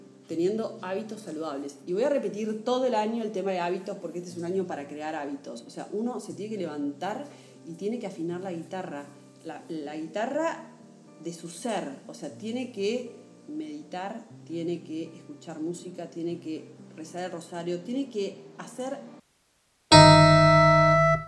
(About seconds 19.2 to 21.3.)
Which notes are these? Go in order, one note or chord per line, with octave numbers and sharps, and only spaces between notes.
G1 D#3 D#4 E5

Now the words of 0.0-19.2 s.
teniendo hábitos saludables. Y voy a repetir todo el año el tema de hábitos porque este es un año para crear hábitos. O sea, uno se tiene que levantar y tiene que afinar la guitarra. La, guitarra de su ser. O sea, tiene que meditar, tiene que escuchar música, tiene que rezar el rosario, tiene que hacer